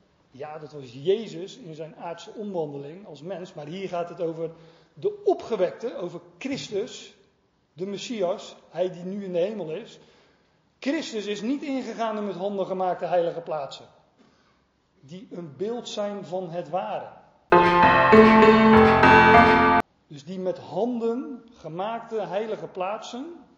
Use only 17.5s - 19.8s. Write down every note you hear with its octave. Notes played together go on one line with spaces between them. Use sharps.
F3
C2
A3
A3
F1
F2
A#3